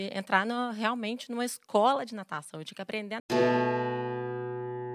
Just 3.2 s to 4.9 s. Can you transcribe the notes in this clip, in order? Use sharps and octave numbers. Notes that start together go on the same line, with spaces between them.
B2 A3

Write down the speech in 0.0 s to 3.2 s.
entrar no, realmente numa escola de natação. Eu tinha que aprender a